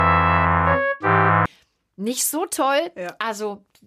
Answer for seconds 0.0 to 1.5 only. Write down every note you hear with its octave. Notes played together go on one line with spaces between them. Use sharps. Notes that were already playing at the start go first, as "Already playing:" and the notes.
Already playing: F2 E3 E5
C#5
G#2 E3 G4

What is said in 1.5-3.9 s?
nicht so toll. Ja. Also